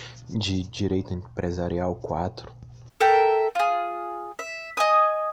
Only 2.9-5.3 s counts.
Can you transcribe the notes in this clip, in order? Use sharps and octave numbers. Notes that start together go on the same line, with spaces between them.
A4 A#4 E5 G5
F4 G#4
E5
D#5 G#5 D#6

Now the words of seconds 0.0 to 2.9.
de Direito Empresarial 4